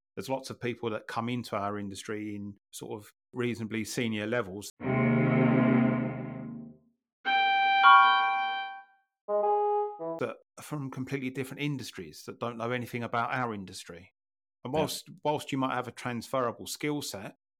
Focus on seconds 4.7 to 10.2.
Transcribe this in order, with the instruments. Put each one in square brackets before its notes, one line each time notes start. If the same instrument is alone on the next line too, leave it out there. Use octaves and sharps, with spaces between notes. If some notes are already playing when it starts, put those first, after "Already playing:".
[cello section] D#2 C3 G#3
[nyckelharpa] G5
[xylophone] B5 C#6 F6
[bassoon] G#3
G#4
E3